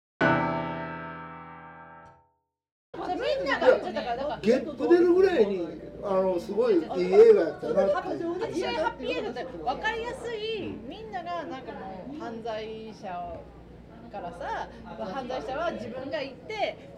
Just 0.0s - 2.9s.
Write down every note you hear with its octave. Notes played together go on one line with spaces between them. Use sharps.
E2 C3 D4 E4 F#6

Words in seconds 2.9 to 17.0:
みんなが言ってたからだから。ゲップ出るぐらいにあのすごいいい映画やったなって私はハッピーエンドって分かりやすいみんながなんかもう犯罪者からさ犯罪者は自分が行って